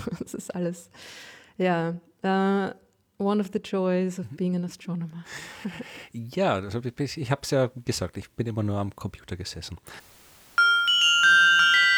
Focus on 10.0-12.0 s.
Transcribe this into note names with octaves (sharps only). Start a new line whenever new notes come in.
F6
F#7
F7
G6
F6
B6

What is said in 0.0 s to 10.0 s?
Das ist alles, ja. Äh, One of the joys of being an astronomer. ja, also ich habe es ja gesagt, ich bin immer nur am Computer gesessen.